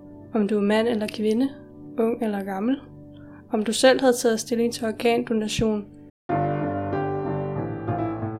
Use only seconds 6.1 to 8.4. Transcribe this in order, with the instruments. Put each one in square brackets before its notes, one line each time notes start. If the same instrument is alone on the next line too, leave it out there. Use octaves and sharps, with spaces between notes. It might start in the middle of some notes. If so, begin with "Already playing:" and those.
[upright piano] G1 G2 D3 F4
G1 G2 D3
G1 G2 D3 G4
G1 G2 D3
A#1 A2 E3
A#1 A2 E3 F4
E4
A2